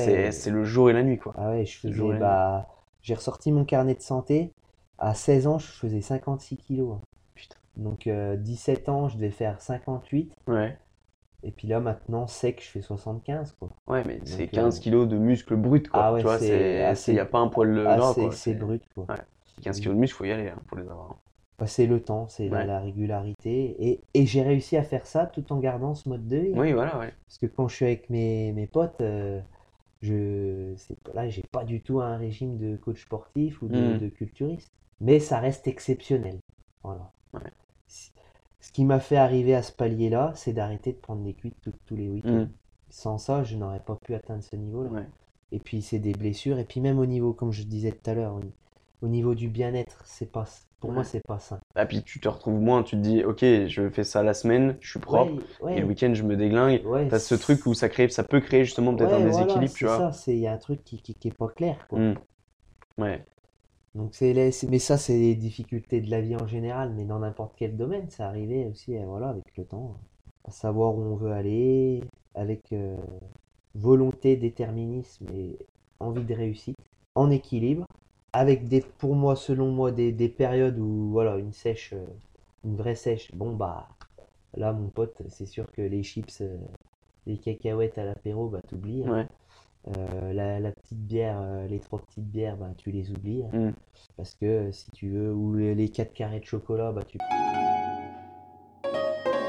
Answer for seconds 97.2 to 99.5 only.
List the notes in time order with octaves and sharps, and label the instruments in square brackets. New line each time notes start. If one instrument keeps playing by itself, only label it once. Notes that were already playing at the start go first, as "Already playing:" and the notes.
Already playing: [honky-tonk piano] F#5
G#5
G#5
F#5
C#5
D#5
C5
C#5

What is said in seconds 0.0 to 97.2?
c'est, c'est le jour et la nuit, quoi. Ah ouais, je faisais, bah, j'ai ressorti mon carnet de santé. À 16 ans, je faisais 56 kilos. hein. Putain. Donc, euh, 17 ans, je devais faire 58. Ouais. Et puis là, maintenant, sec, je fais 75, quoi. Ouais, mais c'est Donc, 15 euh, kilos de muscles bruts, quoi. Ah ouais, tu vois, c'est c'est, assez- c'est, y a pas un poil de Ah, c'est, brut, quoi. Ouais. 15 kilos de muscles, faut y aller, hein, pour les avoir. C'est le temps, c'est la, Ouais. la régularité. Et, et j'ai réussi à faire ça tout en gardant ce mode de vie. Oui, voilà, ouais. Parce que quand je suis avec mes, mes potes, euh, je, là, j'ai pas du tout un régime de coach sportif ou de, Mm. de culturiste. Mais ça reste exceptionnel. Voilà. Ouais. Ce qui m'a fait arriver à ce palier-là, c'est d'arrêter de prendre des cuites tout- tous les week-ends. Mm. Sans ça, je n'aurais pas pu atteindre ce niveau-là. Ouais. Et puis c'est des blessures. Et puis même au niveau, comme je disais tout à l'heure, au, au niveau du bien-être, c'est pas, pour moi, Ouais. c'est pas sain. Ah, puis tu te retrouves moins, tu te dis, ok, je fais ça la semaine, je suis propre, Ouais, ouais, et le week-end, je me déglingue. T'as ce truc où ça crée, ça peut créer justement peut-être un voilà, déséquilibre, tu c'est vois. ça, c'est, il y a un truc qui, qui, qui est pas clair, quoi. Mm. Ouais. Donc c'est- mais ça c'est les difficultés de la vie en général, mais dans n'importe quel domaine, ça arrivait aussi, euh, voilà, avec le temps, à savoir où on veut aller, avec euh, volonté, déterminisme et envie de réussite, en équilibre, avec des, pour moi, selon moi, des, des périodes où voilà, une sèche, euh, une vraie sèche. Bon bah, là mon pote, c'est sûr que les chips, euh, les cacahuètes à l'apéro, bah t'oublies. hein. Ouais. Euh, la, la petite bière, euh, les trois petites bières, bah, tu les oublies. hein. Mm. Parce que euh, si tu veux, ou les, les quatre carrés de chocolat, bah, tu